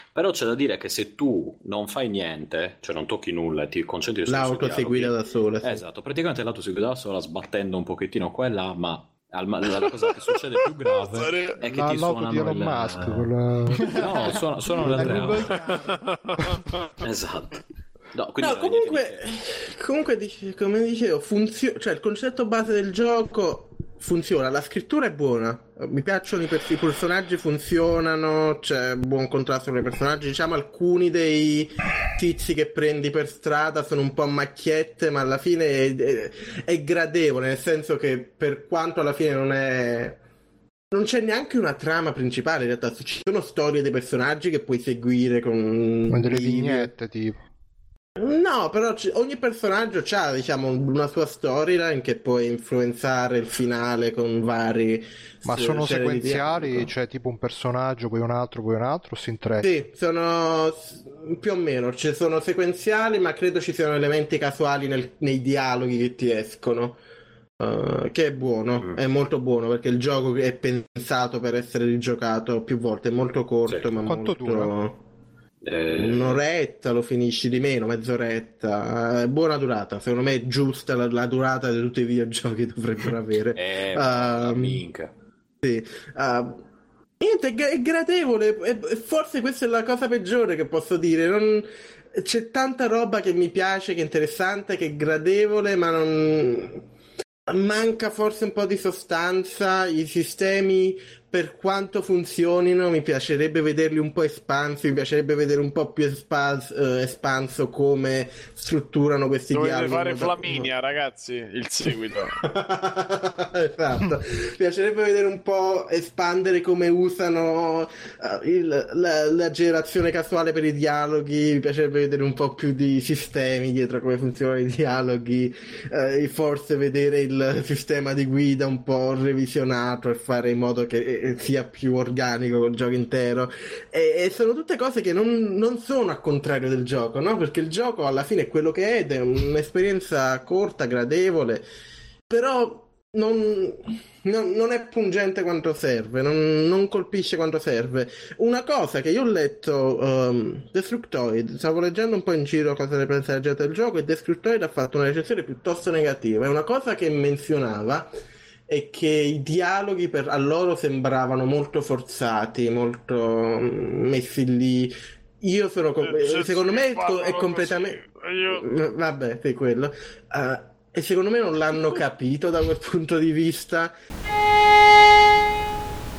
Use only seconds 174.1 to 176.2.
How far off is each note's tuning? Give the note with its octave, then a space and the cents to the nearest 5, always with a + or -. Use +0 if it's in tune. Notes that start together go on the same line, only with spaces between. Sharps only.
G#4 +10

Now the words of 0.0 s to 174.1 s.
Però c'è da dire che se tu non fai niente, cioè non tocchi nulla e ti concentri solo sui L'auto si guida da sola. sì. Esatto, praticamente l'auto si guida da sola sbattendo un pochettino qua e là, ma la cosa che succede più grave è che La- ti suonano di Elon il- Musk, quella- No, suona- suonano le La tre Google auto. Esatto. No, No, comunque, comunque dice- come dicevo, funzio- cioè il concetto base del gioco funziona, la scrittura è buona, mi piacciono i, pers- i personaggi, funzionano, c'è buon contrasto con i personaggi, diciamo alcuni dei tizi che prendi per strada sono un po' macchiette, ma alla fine è, è- è gradevole, nel senso che per quanto alla fine non è... Non c'è neanche una trama principale, in realtà ci sono storie dei personaggi che puoi seguire con, con delle vignette tipo. No, però c- ogni personaggio ha, diciamo, una sua storyline che può influenzare il finale con vari. Ma s- sono sequenziali, dialogo. cioè tipo un personaggio, poi un altro, poi un altro, o si intreccia? Sì, sono più o meno, ci sono sequenziali, ma credo ci siano elementi casuali nel- nei dialoghi che ti escono. Uh, che è buono, Mm. è molto buono perché il gioco è pensato per essere rigiocato più volte, è molto corto, Sì. ma Quanto molto... dura? Eh, Un'oretta lo finisci di meno, mezz'oretta. Eh, buona durata, secondo me è giusta la, la durata di tutti i videogiochi dovrebbero avere. eh, Ehm, minchia. sì. Ah, niente, è, gra- è gradevole. forse questa è la cosa peggiore che posso dire. Non- c'è tanta roba che mi piace, che è interessante, che è gradevole, ma non. Manca forse un po' di sostanza, i sistemi per quanto funzionino mi piacerebbe vederli un po' espansi, mi piacerebbe vedere un po' più espans- eh, espanso come strutturano questi Dovete dialoghi. fare Flaminia, ragazzi, il seguito. esatto. Mi piacerebbe vedere un po' espandere come usano eh, il- la, la generazione casuale per i dialoghi. Mi piacerebbe vedere un po' più di sistemi dietro come funzionano i dialoghi. eh, e forse vedere il sistema di guida un po' revisionato e fare in modo che eh, sia più organico col gioco intero. E, e sono tutte cose che non, non sono a contrario del gioco, no? Perché il gioco alla fine è quello che è ed è un'esperienza corta, gradevole. Però non, non, non è pungente quanto serve, non, non, colpisce quanto serve. Una cosa che io ho letto, um, Destructoid, stavo leggendo un po' in giro cosa ne pensa la gente del gioco e Destructoid ha fatto una recensione piuttosto negativa. È una cosa che menzionava è che i dialoghi per, a loro sembravano molto forzati, molto mm, messi lì. Io sono. Com- eh, secondo me è, completamente. Io... Vabbè, è quello. Uh, e secondo me non l'hanno capito da quel punto di vista